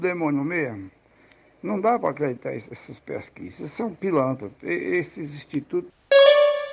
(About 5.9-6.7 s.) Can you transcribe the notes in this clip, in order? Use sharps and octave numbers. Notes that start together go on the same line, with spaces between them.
C#5
C#6
D5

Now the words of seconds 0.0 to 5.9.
demônio mesmo. Não dá para acreditar essas pesquisas, são pilantras. Esses institutos